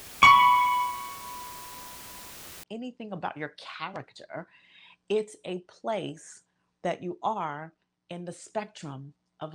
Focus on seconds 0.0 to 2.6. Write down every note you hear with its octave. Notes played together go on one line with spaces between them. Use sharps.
B5 C#6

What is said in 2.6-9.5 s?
anything about your character. It's a place that you are in the spectrum of